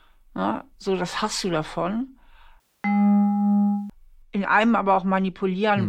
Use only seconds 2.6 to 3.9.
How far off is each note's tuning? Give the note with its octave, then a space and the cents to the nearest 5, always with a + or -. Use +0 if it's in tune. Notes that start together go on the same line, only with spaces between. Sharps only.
G#3 -30